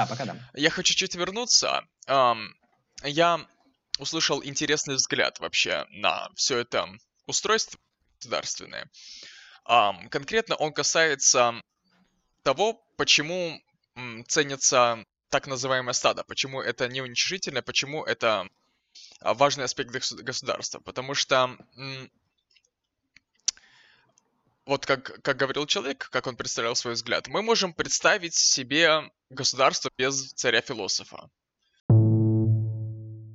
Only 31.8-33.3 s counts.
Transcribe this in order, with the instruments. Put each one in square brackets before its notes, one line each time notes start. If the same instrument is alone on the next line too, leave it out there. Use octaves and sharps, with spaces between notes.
[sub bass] A2